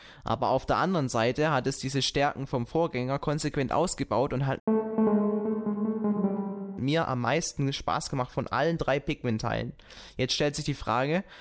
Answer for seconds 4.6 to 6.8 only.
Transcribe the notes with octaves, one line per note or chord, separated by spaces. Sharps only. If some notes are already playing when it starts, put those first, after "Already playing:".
A3
A3
G#3
A3
G#3
A3
G#3
F#3
G3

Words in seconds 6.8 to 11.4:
mir am meisten Spaß gemacht von allen drei Pikmin-Teilen. Jetzt stellt sich die Frage,